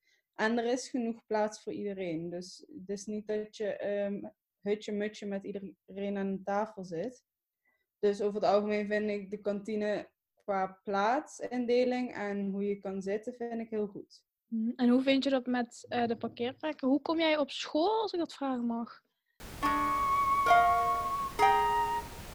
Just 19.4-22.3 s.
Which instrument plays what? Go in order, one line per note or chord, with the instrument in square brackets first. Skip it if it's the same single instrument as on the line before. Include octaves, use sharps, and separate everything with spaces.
[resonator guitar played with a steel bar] G#3 D4 [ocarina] C#6
[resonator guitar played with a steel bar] A#4 D#5 F5
[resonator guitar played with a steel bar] G#4 G5 [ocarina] A#5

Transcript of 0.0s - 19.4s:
En er is genoeg plaats voor iedereen. Dus het is niet dat je um, hutje-mutje met iedereen aan de tafel zit. Dus over het algemeen vind ik de kantine qua plaatsindeling en hoe je kan zitten, vind ik heel goed. Mhm. En hoe vind je dat met uh, de parkeerplekken? Hoe kom jij op school, als ik dat vragen mag?